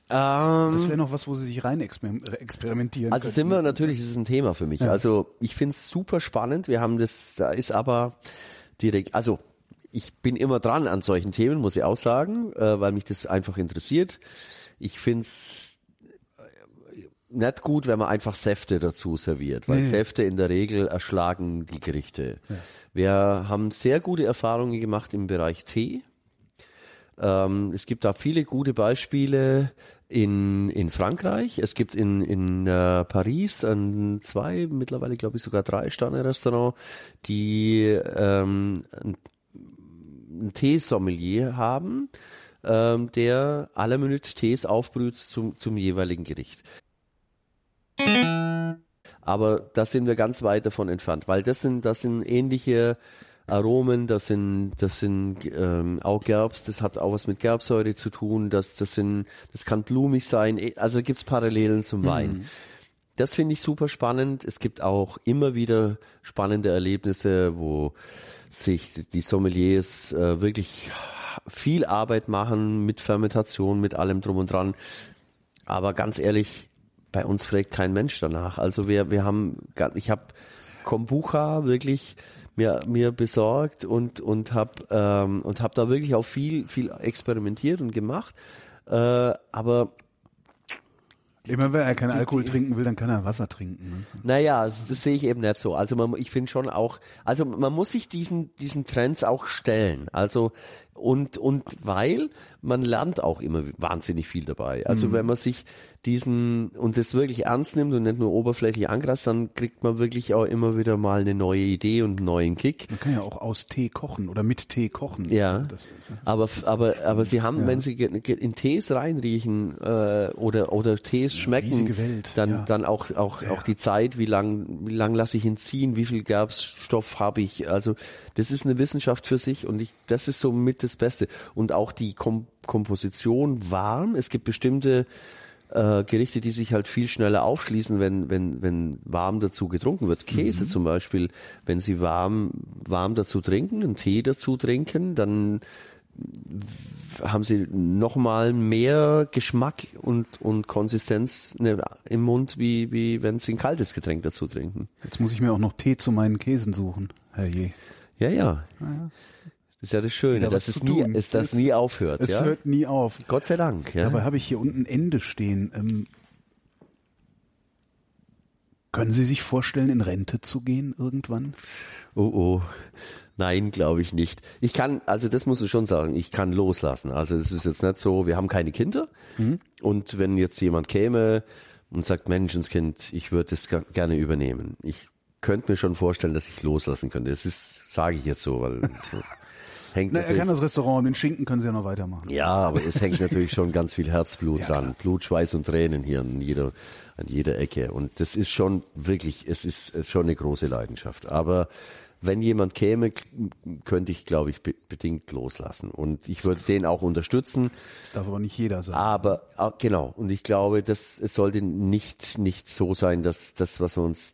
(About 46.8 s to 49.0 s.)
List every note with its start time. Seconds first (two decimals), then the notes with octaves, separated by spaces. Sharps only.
47.99 C#4
48.07 G#3
48.15 B3
48.22 E3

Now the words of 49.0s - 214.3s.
Aber da sind wir ganz weit davon entfernt, weil das sind, das sind ähnliche Aromen, das sind, das sind ähm, auch Gerbs, das hat auch was mit Gerbsäure zu tun, das, das sind, das kann blumig sein, eh, also gibt's Parallelen zum Wein. Mhm. Das finde ich super spannend. Es gibt auch immer wieder spannende Erlebnisse, wo sich die Sommeliers äh, wirklich viel Arbeit machen mit Fermentation, mit allem drum und dran. Aber ganz ehrlich, bei uns fragt kein Mensch danach. Also wir, wir haben, ich habe Kombucha wirklich mir mir besorgt und und habe ähm, und habe da wirklich auch viel viel experimentiert und gemacht. Äh, aber Immer wenn er keinen Alkohol trinken will, dann kann er Wasser trinken. Ne? Naja, das, das sehe ich eben nicht so. Also man, ich finde schon auch, also man muss sich diesen, diesen Trends auch stellen. Also und, und weil man lernt auch immer wahnsinnig viel dabei. Also mhm. wenn man sich diesen und das wirklich ernst nimmt und nicht nur oberflächlich angrast, dann kriegt man wirklich auch immer wieder mal eine neue Idee und einen neuen Kick. Man kann ja auch aus Tee kochen oder mit Tee kochen. Ja, das, aber, aber, aber sie haben, ja. wenn sie in Tees reinriechen äh, oder, oder Tees schmecken, dann, ja. dann auch, auch, ja. auch die Zeit, wie lang, wie lang lasse ich ihn ziehen, wie viel Gerbstoff habe ich. Also das ist eine Wissenschaft für sich und ich, das ist so mit das Beste. Und auch die Kom Komposition warm. Es gibt bestimmte äh, Gerichte, die sich halt viel schneller aufschließen, wenn, wenn, wenn warm dazu getrunken wird. Käse mhm. zum Beispiel, wenn Sie warm, warm dazu trinken, einen Tee dazu trinken, dann haben sie nochmal mehr Geschmack und, und Konsistenz ne, im Mund, wie, wie wenn sie ein kaltes Getränk dazu trinken. Jetzt muss ich mir auch noch Tee zu meinen Käsen suchen, herrje. Ja, ja. ja. Das ist ja das Schöne, ja, dass es nie, ist, das nie aufhört. Es ja? hört nie auf. Gott sei Dank. Ja. Dabei habe ich hier unten Ende stehen. Ähm, können Sie sich vorstellen, in Rente zu gehen irgendwann? Oh oh. Nein, glaube ich nicht. Ich kann, also das muss ich schon sagen, ich kann loslassen. Also es ist jetzt nicht so, wir haben keine Kinder. Mhm. Und wenn jetzt jemand käme und sagt, Menschenskind, ich würde das gerne übernehmen. Ich könnte mir schon vorstellen, dass ich loslassen könnte. Das ist, sage ich jetzt so, weil hängt Na, er kann das Restaurant und den Schinken können sie ja noch weitermachen. Ja, aber es hängt natürlich schon ganz viel Herzblut ja, dran. Klar. Blut, Schweiß und Tränen hier an jeder, an jeder Ecke. Und das ist schon wirklich, es ist schon eine große Leidenschaft. Aber wenn jemand käme, könnte ich, glaube ich, bedingt loslassen. Und ich würde den auch unterstützen. Das darf aber nicht jeder sein. Aber ah, genau. Und ich glaube, dass es sollte nicht nicht so sein, dass das, was wir uns,